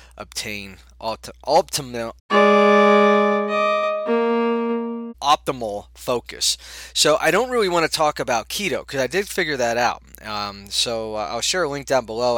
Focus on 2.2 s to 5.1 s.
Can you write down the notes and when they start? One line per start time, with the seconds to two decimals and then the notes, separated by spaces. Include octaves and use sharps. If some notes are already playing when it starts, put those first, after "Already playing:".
2.30 G#3 D5
3.48 D#5 D6
4.06 A#3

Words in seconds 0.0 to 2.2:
obtain optimal,